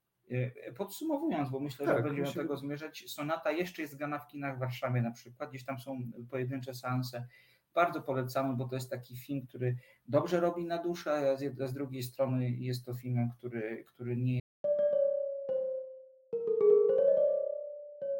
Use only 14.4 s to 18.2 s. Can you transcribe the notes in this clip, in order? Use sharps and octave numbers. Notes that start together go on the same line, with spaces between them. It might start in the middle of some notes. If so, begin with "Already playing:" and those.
D5
D5
C#5
C5
A#4
A4
G#4
A#4
C5
C#5
D#5
D5
C#5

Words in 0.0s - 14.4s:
E, Podsumowując, bo myślę, Tak, że będziemy do tego zmierzać, Sonata jeszcze jest grana w kinach w Warszawie na przykład, gdzieś tam są pojedyncze seanse. Bardzo polecamy, bo to jest taki film, który dobrze robi na duszę, a z, z drugiej strony jest to filmem, który, który nie